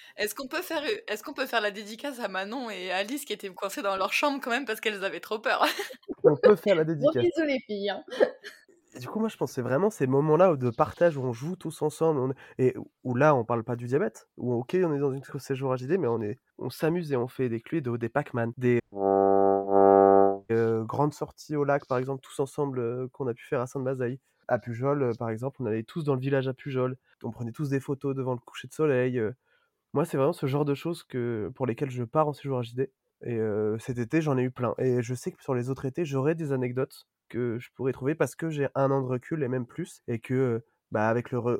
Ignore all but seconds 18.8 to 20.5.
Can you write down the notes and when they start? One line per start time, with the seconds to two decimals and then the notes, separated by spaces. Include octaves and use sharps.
18.95 G2
19.67 G2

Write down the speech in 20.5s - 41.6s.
euh, grandes sorties au lac, par exemple, tous ensemble euh, qu'on a pu faire à Sainte-Bazaï. À Pujol, euh, par exemple, on allait tous dans le village à Pujol, on prenait tous des photos devant le coucher de soleil. Moi, c'est vraiment ce genre de choses que pour lesquelles je pars en séjour JD. Et cet été, j'en ai eu plein. Et je sais que sur les autres étés, j'aurai des anecdotes que je pourrais trouver parce que j'ai un an de recul et même plus et que bah avec le